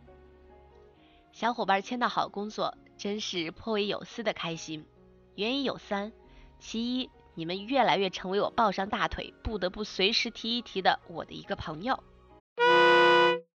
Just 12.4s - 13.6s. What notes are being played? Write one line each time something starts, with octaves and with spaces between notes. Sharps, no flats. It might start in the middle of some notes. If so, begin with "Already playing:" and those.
F3 B4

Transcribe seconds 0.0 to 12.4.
：“小伙伴签到好工作，真是颇为有丝的开心。原因有三。”其一，你们越来越成为我抱上大腿不得不随时提一提的我的一个朋友。